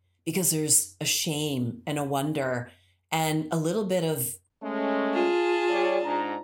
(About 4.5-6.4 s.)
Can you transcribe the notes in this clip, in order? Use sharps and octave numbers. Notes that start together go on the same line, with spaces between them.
G#3 A3 C#4
F4 G#4 A5
G3 C#5 D5
G#2 D4 A#5